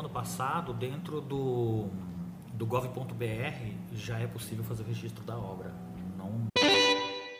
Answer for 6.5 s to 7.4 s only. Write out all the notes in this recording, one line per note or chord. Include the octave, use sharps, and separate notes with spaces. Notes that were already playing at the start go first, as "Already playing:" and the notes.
B4
D4
G4
B4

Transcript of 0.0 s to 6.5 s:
ano passado, dentro do, do gov.br, já é possível fazer o registro da obra. Não,